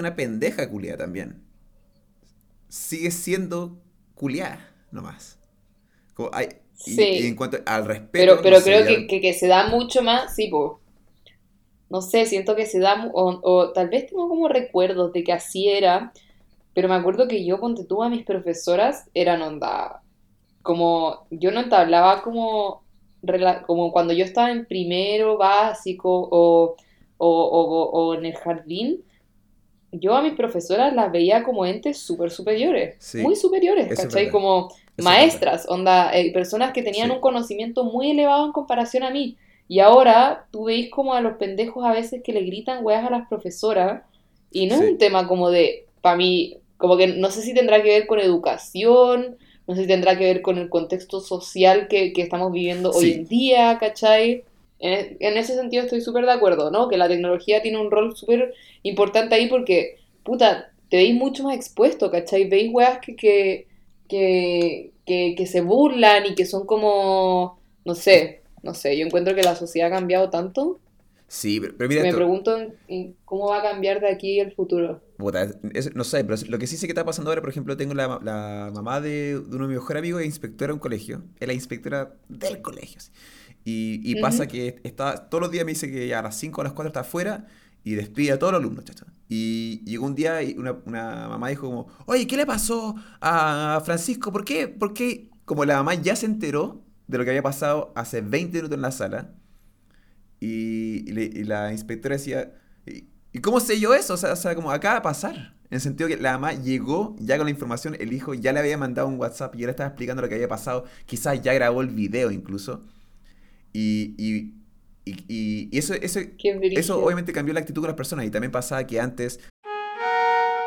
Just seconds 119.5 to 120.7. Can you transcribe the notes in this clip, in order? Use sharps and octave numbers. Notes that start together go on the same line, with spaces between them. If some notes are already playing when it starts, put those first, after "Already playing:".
G#4
A#4 F#5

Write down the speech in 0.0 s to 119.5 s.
una pendeja culiada también. Sigue siendo culiada, nomás. Como hay, y, en cuanto al respeto. Pero, pero creo que, que, se da mucho más, sí, pues no sé, siento que se da, o, tal vez tengo como recuerdos de que así era, pero me acuerdo que yo, ponte tú, a mis profesoras eran onda, como, yo no entablaba como, como cuando yo estaba en primero básico o, o, en el jardín, yo a mis profesoras las veía como entes súper superiores, muy superiores, ¿cachai? Como maestras, onda, eh, personas que tenían un conocimiento muy elevado en comparación a mí. Y ahora tú veis como a los pendejos a veces que le gritan weas a las profesoras y no es un tema como de, para mí, como que no sé si tendrá que ver con educación, no sé si tendrá que ver con el contexto social que, estamos viviendo hoy en día, ¿cachai? En, en ese sentido estoy súper de acuerdo, ¿no? Que la tecnología tiene un rol súper importante ahí porque, puta, te veis mucho más expuesto, ¿cachai? Veis weas que, que, que, que se burlan y que son como, no sé, no sé, yo encuentro que la sociedad ha cambiado tanto. Sí, pero, mira. Me pregunto cómo va a cambiar de aquí el futuro. No sé, pero lo que sí sé que está pasando ahora, por ejemplo, tengo la, mamá de, uno de mis mejores amigos, es inspectora de un colegio. Es la inspectora del colegio. Y, pasa que está, todos los días me dice que a las 5 o a las 4 está afuera y despide a todos los alumnos, chacha. Y llegó un día y una, una, mamá dijo como, oye, ¿qué le pasó a Francisco? ¿Por qué? Porque como la mamá ya se enteró de lo que había pasado hace 20 minutos en la sala. Y, la inspectora decía, ¿y, cómo sé yo eso? O sea, o sea, como acaba de pasar. En el sentido que la mamá llegó ya con la información, el hijo ya le había mandado un WhatsApp y él estaba explicando lo que había pasado. Quizás ya grabó el video incluso. Y, y, y, eso, eso, eso obviamente cambió la actitud de las personas. Y también pasaba que antes,